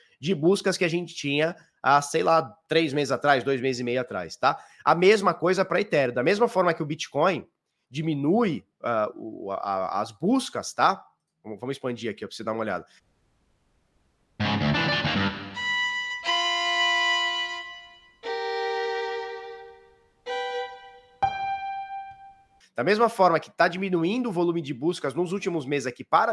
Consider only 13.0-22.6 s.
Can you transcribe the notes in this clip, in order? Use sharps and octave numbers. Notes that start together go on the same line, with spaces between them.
G#2 C#3
D2
E3 D4
D5 G#5
D#2 A#3
G2
B5
F4 B5
G4 A#4
B4 G5
G5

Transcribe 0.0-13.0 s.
de buscas que a gente tinha há, sei lá, três meses atrás, dois meses e meio atrás, tá? A mesma coisa para Ethereum, da mesma forma que o Bitcoin diminui uh, o, a, as buscas, tá? Vamos expandir aqui para você dar uma olhada.